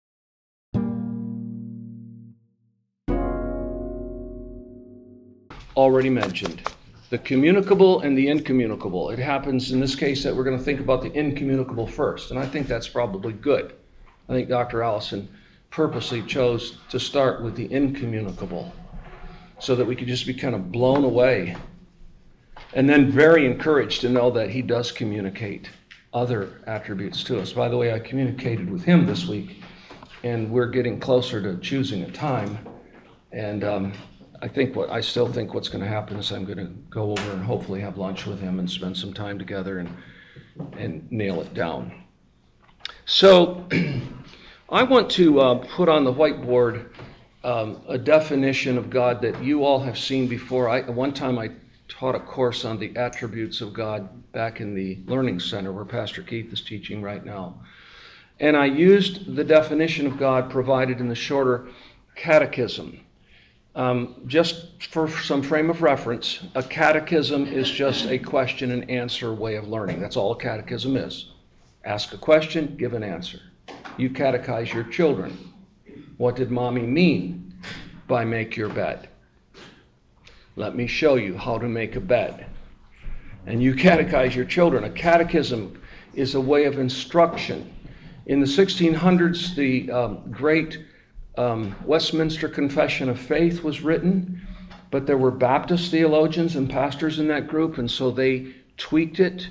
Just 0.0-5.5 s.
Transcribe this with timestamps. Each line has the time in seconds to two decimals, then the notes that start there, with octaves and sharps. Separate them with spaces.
0.74 A#2 G3 A#3
3.08 F1 G2 G#3 B3 C#4 F4 F#4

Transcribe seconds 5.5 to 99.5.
already mentioned the communicable and the incommunicable. It happens in this case that we're going to think about the incommunicable first, and I think that's probably good. I think Dr. Allison purposely chose to start with the incommunicable so that we could just be kind of blown away and then very encouraged to know that he does communicate other attributes to us. By the way, I communicated with him this week, and we're getting closer to choosing a time. And um, I think what I still think what's going to happen is I'm going to go over and hopefully have lunch with him and spend some time together and and nail it down. So I want to uh, put on the whiteboard um, a definition of God that you all have seen before. I, one time I taught a course on the attributes of God back in the Learning Center where Pastor Keith is teaching right now. And I used the definition of God provided in the shorter catechism. Um, just for some frame of reference, a catechism is just a question and answer way of learning. That's all a catechism is. Ask a question, give an answer. You catechize your children. What did mommy mean by make your bed? Let me show you how to make a bed. And you catechize your children. A catechism is a way of instruction. In the 1600s, the um, great um, Westminster Confession of Faith was written, but there were Baptist theologians and pastors in that group, and so they tweaked it